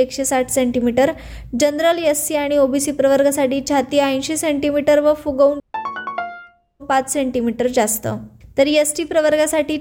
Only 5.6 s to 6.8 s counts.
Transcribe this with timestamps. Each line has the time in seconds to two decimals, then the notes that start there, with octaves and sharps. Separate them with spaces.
5.74 A5
5.85 C#6
5.96 F#6
6.07 C#6
6.18 F5